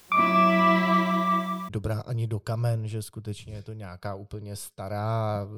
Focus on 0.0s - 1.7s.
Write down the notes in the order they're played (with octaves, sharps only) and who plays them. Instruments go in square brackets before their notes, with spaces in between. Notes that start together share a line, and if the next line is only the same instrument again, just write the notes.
[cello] F#3 E4 [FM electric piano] D6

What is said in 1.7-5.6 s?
dobrá ani do kamen, že skutečně je to nějaká úplně stará